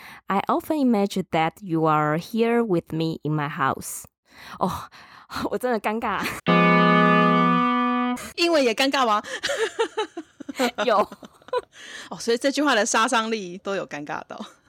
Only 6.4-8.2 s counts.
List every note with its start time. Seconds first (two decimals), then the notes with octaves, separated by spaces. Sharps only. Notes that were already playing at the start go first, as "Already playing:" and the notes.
6.48 F3 G#3 B3 D6